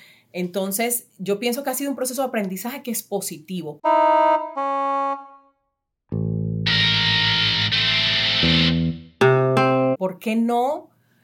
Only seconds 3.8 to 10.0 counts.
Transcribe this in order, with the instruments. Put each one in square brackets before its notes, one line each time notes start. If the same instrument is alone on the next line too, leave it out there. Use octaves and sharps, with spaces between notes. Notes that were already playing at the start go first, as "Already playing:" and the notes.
[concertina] D#4 E4
C#4
[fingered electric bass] A1
[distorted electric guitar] G#2 A#4
A3 C4
[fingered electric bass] E2
[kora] C3
C4